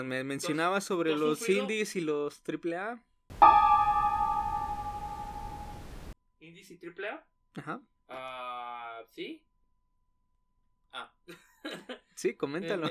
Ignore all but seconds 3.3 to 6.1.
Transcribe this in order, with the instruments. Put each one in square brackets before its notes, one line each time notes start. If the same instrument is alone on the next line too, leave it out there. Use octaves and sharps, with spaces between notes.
[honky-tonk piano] G#5 A5 D6 D#6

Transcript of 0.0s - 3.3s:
Me mencionabas sobre ¿tú has los sufrido? indies y los AAA.